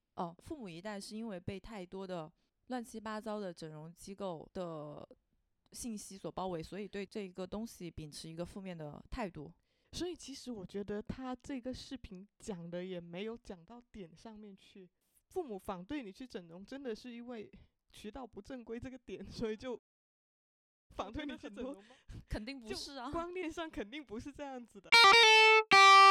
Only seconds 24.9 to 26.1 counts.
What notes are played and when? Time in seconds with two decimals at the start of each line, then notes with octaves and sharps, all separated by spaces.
24.94 A#4
25.04 G4
25.13 A#4
25.23 A4
25.73 G4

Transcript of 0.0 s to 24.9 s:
哦，父母一代是因为被太多的。乱七八糟的整容机构的信息所包围，所以对这一个东西秉持一个负面的态度。所以其实我觉得他这个视频讲的也没有讲到点上面去。父母反对你去整容，真的是因为渠道不正规这个点，所以就反推你去整容吗？肯定不是啊，观念上肯定不是这样子的。